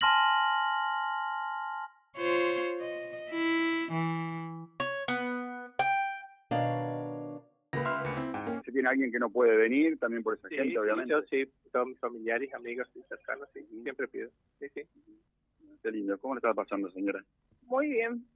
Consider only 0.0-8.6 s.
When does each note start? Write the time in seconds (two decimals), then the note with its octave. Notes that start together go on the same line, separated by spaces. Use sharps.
0.01 G#5 A5 C6 F6 A#6 F#7
2.17 F4 C5 C#5
2.81 D#5
3.30 E4
3.92 E3
4.80 C#5
5.08 B3
5.79 G5
6.51 B2 D#3 D4 C#5 F5
7.73 C#2 A#3 B4 A#6
7.85 E5 C6 F6
8.05 D2 C#7
8.16 C4 E4
8.34 G#2 G5
8.47 A#3 C#4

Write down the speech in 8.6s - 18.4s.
se tiene alguien que no puede venir, también por esa gente, obviamente? Yo sí, todos mis familiares, amigos y cercanos, sí, siempre pido. Sí, sí. Qué lindo. ¿Cómo le está pasando, señora? Muy bien,